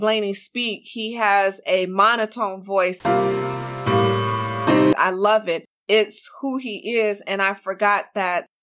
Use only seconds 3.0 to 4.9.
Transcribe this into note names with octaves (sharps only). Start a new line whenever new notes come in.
C3 G3 A#3 F4
A2 G3 A#3
C3 G3 C4 D#4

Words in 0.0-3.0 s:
Blaney speak, he has a monotone voice.